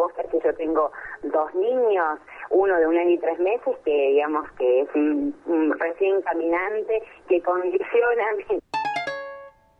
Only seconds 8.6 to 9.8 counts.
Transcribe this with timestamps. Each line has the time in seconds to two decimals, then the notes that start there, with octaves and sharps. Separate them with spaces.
8.74 A5
8.85 G#5
8.96 F5
9.07 C#5